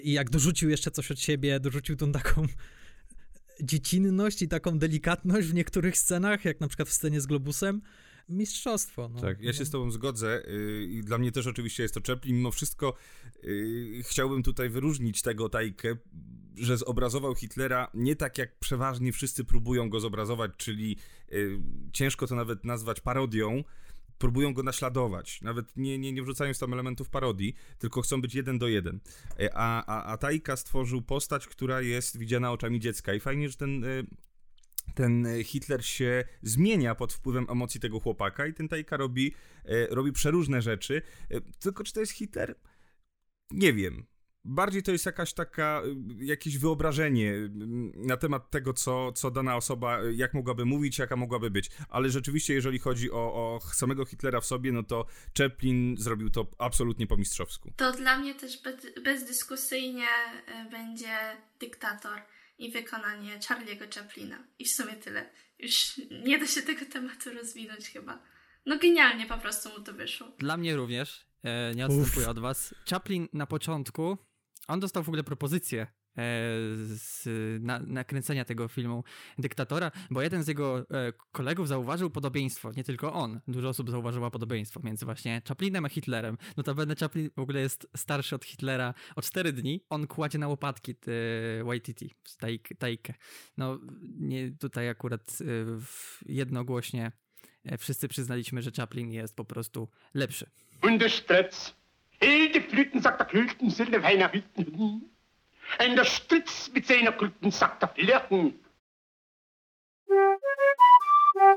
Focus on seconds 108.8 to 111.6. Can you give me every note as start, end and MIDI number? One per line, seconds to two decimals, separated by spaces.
110.09 110.32 67
110.44 110.54 73
110.57 110.70 73
110.79 110.95 83
111.01 111.29 86
111.36 111.51 67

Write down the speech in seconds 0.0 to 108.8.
i jak dorzucił jeszcze coś od siebie, dorzucił tą taką dziecinność i taką delikatność w niektórych scenach, jak na przykład w scenie z Globusem, mistrzostwo. No. Tak, ja się z tobą zgodzę y, i dla mnie też oczywiście jest to Chaplin. Mimo wszystko yy, chciałbym tutaj wyróżnić tego Tajkę, że zobrazował Hitlera nie tak jak przeważnie wszyscy próbują go zobrazować, czyli yy, ciężko to nawet nazwać parodią, próbują go naśladować. Nawet nie, nie, nie wrzucając tam elementów parodii, tylko chcą być jeden do jeden. E, a, a, a Taika stworzył postać, która jest widziana oczami dziecka. I fajnie, że ten. E, ten Hitler się zmienia pod wpływem emocji tego chłopaka i ten Tajka robi, e, robi przeróżne rzeczy. Tylko czy to jest Hitler? Nie wiem. Bardziej to jest jakaś taka, y, jakieś wyobrażenie y, na temat tego, co, co dana osoba, y, jak mogłaby mówić, jaka mogłaby być. Ale rzeczywiście, jeżeli chodzi o, o samego Hitlera w sobie, no to Chaplin zrobił to absolutnie po mistrzowsku. To dla mnie też bez, bezdyskusyjnie będzie dyktator i wykonanie Charlie'ego Chaplina. I w sumie tyle. Już nie da się tego tematu rozwinąć chyba. No genialnie po prostu mu to wyszło. Dla mnie również. E, nie odstępuję od was. Chaplin na początku on dostał w ogóle propozycję e, z na, nakręcenia tego filmu Dyktatora, bo jeden z jego e, kolegów zauważył podobieństwo, nie tylko on, dużo osób zauważyło podobieństwo między właśnie Chaplinem a Hitlerem. Notabene Chaplin w ogóle jest starszy od Hitlera o 4 dni, on kładzie na łopatki e, Waititi, Tajkę. No nie, tutaj akurat jednogłośnie wszyscy przyznaliśmy, że Chaplin jest po prostu lepszy. Hilde Flüten sagt der Klülten, sind feiner Hütten. In der Stritz mit seiner Klüten sagt der Flirten.